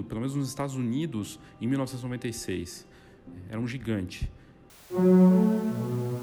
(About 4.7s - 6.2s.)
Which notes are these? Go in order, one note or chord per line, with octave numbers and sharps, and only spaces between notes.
F#3
A3
B2